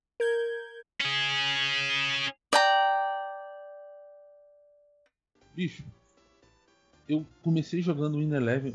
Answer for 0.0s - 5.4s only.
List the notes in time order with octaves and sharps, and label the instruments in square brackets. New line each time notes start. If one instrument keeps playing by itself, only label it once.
[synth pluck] A#4 G6 G#6
[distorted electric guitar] C#4 G#4
[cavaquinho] D5 G5 A#5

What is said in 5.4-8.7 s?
bicho. Eu comecei jogando Win Eleven.